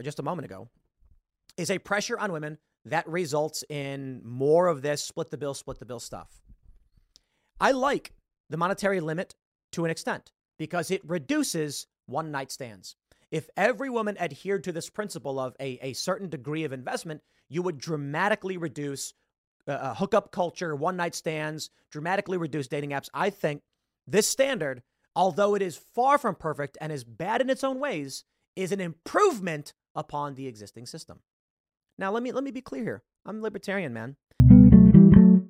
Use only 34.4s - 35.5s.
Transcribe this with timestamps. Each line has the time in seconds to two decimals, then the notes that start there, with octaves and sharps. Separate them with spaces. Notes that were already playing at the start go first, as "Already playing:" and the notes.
Already playing: C#2 B2
34.50 G3 B3
34.72 F#3 A3
34.94 E3 G3
35.12 G3
35.16 F#3 A3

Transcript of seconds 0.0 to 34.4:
just a moment ago, is a pressure on women that results in more of this split the bill, split the bill stuff. I like the monetary limit to an extent because it reduces one night stands. If every woman adhered to this principle of a, a certain degree of investment, you would dramatically reduce uh, uh, hookup culture, one night stands, dramatically reduced dating apps. I think this standard, although it is far from perfect and is bad in its own ways, is an improvement upon the existing system. Now, let me let me be clear here. I'm libertarian, man.